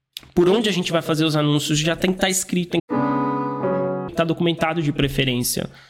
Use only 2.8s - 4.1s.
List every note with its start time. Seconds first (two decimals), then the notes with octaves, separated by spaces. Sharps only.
2.90 C#3 G#3 B3 D4
3.60 C#3 F#3 C#4 F#4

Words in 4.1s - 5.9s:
que estar tá documentado de preferência,